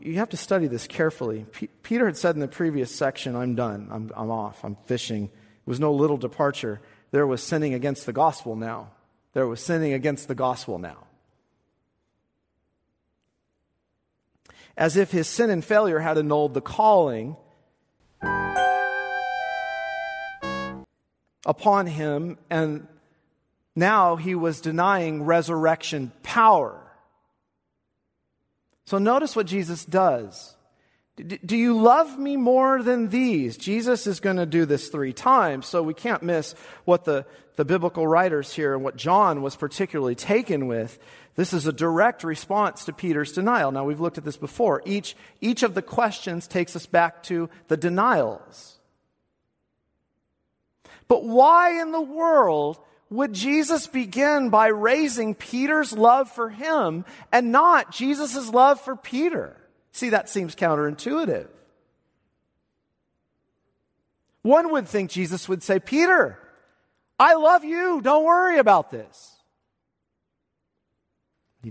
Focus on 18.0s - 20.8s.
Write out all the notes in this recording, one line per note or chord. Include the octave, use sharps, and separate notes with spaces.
F1 G4 G5 G#5 B5 G6
C5 F#5 G7
E5
C2 C#5